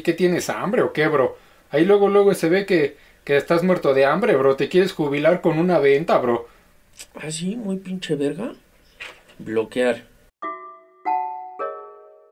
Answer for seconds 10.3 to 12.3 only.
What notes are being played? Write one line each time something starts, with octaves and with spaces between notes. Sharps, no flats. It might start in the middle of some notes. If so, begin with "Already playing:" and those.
F#4 E5 D6
F#4 F#5 A5
G#4 A#4 C#5 D#5